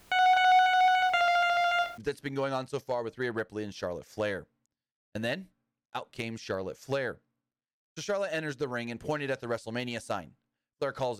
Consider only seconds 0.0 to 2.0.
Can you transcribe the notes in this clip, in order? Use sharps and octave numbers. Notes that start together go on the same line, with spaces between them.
F#5
F#5
F5